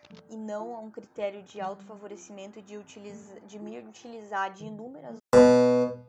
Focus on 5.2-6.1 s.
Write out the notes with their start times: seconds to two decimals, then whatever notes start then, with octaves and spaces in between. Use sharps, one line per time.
5.33 B2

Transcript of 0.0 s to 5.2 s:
e não a um critério de autofavorecimento e de, utiliza, de me utilizar de inúmeras